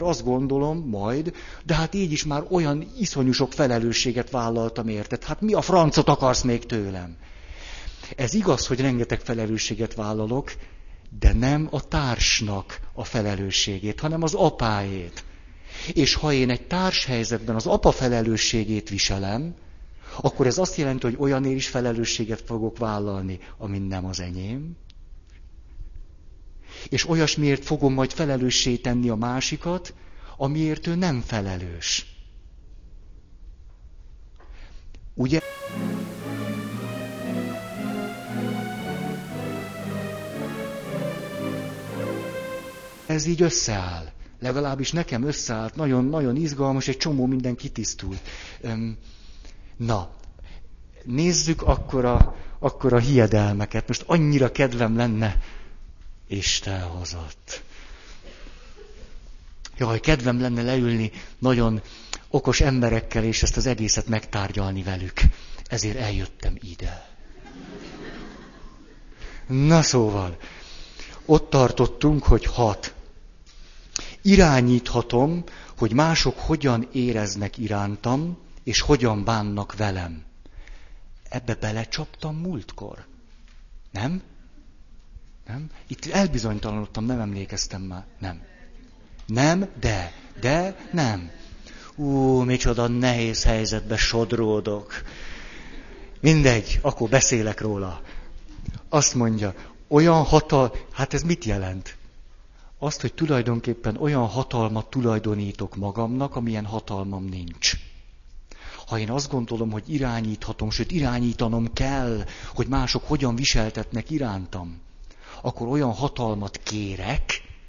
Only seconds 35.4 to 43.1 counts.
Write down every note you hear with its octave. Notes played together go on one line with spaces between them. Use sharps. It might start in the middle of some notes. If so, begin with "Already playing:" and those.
Already playing: C#5
A2 F3 G#3 C4
A2 E3 G#3 C#4 D5
A#2 G3 C4 D#5
A2 F#3 B3 E5
B2 G#3 C4 F5
A#2 F3 G#3 B3 F#5
F#2 D3 F#3 A3
G#2 D#3 G3 B3 E5
G#2 D#3 G3 D#5
D3 F3 A3 C#4 C#5
C#3 E3 G3 C4 D5
G#2 D#3 G3 C4
A2 E3 G3 A#3 C#4 C5